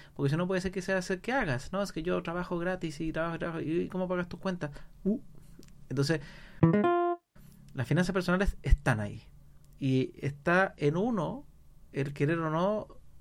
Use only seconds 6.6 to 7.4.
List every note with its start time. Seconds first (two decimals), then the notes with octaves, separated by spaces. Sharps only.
6.63 E3
6.73 G#3
6.84 F4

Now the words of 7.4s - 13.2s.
las finanzas personales están ahí y está en uno el querer o no